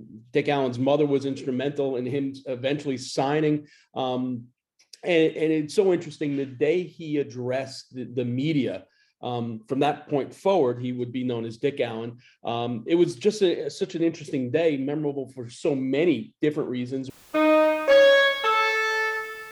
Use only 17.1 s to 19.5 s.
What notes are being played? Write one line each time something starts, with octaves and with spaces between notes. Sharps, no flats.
D#4
C#5
A4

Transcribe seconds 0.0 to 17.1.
Dick Allen's mother was instrumental in him eventually signing. Um, and, and, it's so interesting. The day he addressed the, the media um, from that point forward, he would be known as Dick Allen. Um, it was just a, such an interesting day, memorable for so many different reasons.